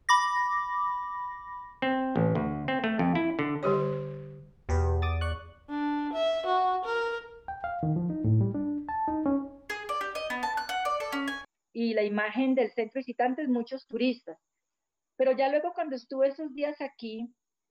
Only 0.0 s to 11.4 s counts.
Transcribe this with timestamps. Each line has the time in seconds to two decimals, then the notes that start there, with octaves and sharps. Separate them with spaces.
0.09 B5 D6 A#6
1.82 C4
2.16 A1
2.35 D2
2.68 C4
2.84 A3
2.99 F2
3.15 E4
3.39 D3
3.63 D3 G3 G4 C#5
4.69 E2 B2 G4 B4
5.02 D6 D#6 A6
5.21 D5 C#6 F#6
5.70 D4
6.13 E5
6.46 F#4
6.85 A#4
7.48 G5
7.64 F5
7.83 D#3
7.96 F3
8.10 D#4
8.24 A2
8.41 G3
8.55 D4
8.89 A5
9.08 D#4
9.26 C#4
9.70 G#4
9.89 D5
10.01 G4
10.15 D#5
10.30 B3
10.43 A5
10.57 F#6
10.69 F#5
10.85 D5
11.00 A4
11.12 C#4
11.28 G#5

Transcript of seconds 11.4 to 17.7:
y la imagen del centro visitantes, muchos turistas. Pero ya luego cuando estuve esos días aquí,